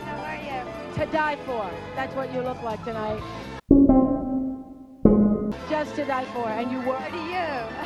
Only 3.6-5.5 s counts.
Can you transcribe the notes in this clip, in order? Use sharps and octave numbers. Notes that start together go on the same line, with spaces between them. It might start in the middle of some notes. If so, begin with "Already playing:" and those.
C#4
C4
G#3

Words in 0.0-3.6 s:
How are you? To die for. That's what you look like tonight.